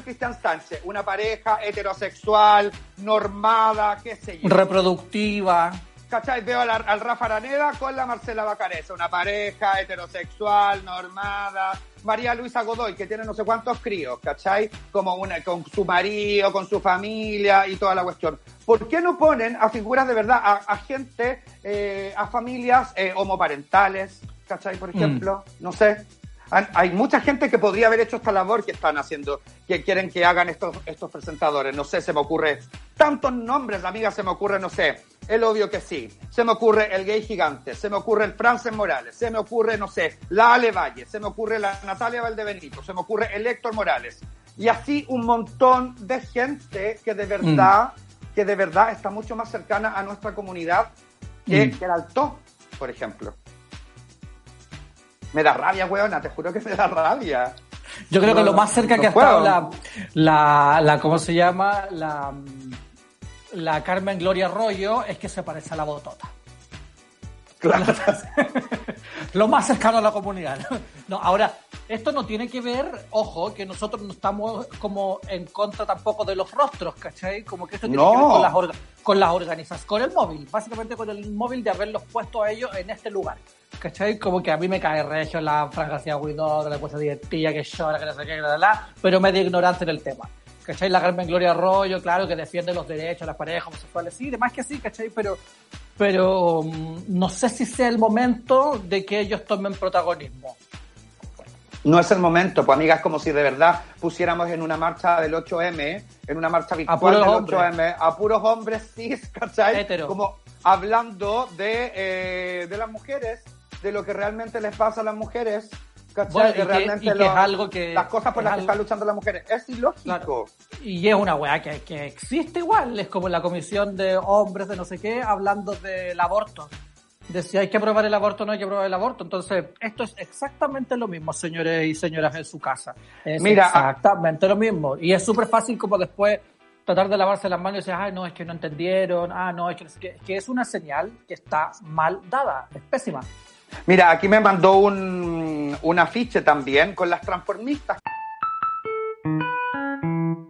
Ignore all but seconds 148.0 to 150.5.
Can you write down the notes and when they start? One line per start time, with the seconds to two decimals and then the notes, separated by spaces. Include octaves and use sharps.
148.07 A5
148.43 E6
148.63 E6
148.85 A4
149.25 D#3
149.41 B4
149.74 C#4
150.03 E3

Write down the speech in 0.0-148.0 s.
Cristian Sánchez, una pareja heterosexual, normada, qué sé yo. Reproductiva. ¿Cachai? Veo a la- al Rafa Araneda con la Marcela Bacareza, una pareja heterosexual, normada. María Luisa Godoy, que tiene no sé cuántos críos, ¿cachai? Como una, con su marido, con su familia y toda la cuestión. ¿Por qué no ponen a figuras de verdad, a, a gente, eh, a familias eh, homoparentales, ¿cachai? Por ejemplo, no sé. Han- Hay mucha gente que podría haber hecho esta labor que están haciendo, que quieren que hagan estos, estos presentadores. No sé, se me ocurre tantos nombres, amiga, se me ocurre, no sé, el obvio que sí. Se me ocurre el gay gigante, se me ocurre el Frances Morales, se me ocurre, no sé, la Ale Valle, se me ocurre la Natalia Valdebenito, se me ocurre el Héctor Morales. Y así un montón de gente que de verdad, que de verdad está mucho más cercana a nuestra comunidad que, Mm. que el Alto, por ejemplo. Me da rabia, weona, te juro que me da rabia. Yo creo No, que lo más cerca no que ha estado la, la, la, ¿cómo se llama? La, la Carmen Gloria Arroyo es que se parece a la botota. Claro. Lo más cercano a la comunidad. No, ahora, esto no tiene que ver, ojo, que nosotros no estamos como en contra tampoco de los rostros, ¿cachai? Como que esto tiene No. que ver con las, orga- con las organizaciones, con el móvil, básicamente con el móvil de haberlos puesto a ellos en este lugar. ¿Cachai? Como que a mí me cae regio la Fran García Guidó, la cosa divertida, que llora, que no sé qué, que la, la, pero medio ignorante en el tema. ¿Cachai? La Carmen Gloria Arroyo, claro, que defiende los derechos de las parejas homosexuales, sí, demás que sí, ¿cachai? Pero, pero mm, no sé si sea el momento de que ellos tomen protagonismo. No es el momento, pues amiga, es como si de verdad pusiéramos en una marcha del 8M, en una marcha virtual puros del hombres. 8M, a puros hombres cis, ¿cachai? Hetero. Como hablando de, eh, de las mujeres, de lo que realmente les pasa a las mujeres, ¿cachai? Bueno, y que- realmente y que lo- es algo que- las cosas por las que están luchando las mujeres. Es ilógico. Claro. Y es una weá que, que existe igual, es como la comisión de hombres de no sé qué hablando del aborto. De si hay que aprobar el aborto o no hay que aprobar el aborto. Entonces, esto es exactamente lo mismo, señores y señoras en su casa. Es Mira, exactamente lo mismo. Y es súper fácil como después tratar de lavarse las manos y decir, ay, no, es que no entendieron, ah, no, es que, no sé qué". que es una señal que está mal dada, es pésima. Mira, aquí me mandó un, un afiche también con las transformistas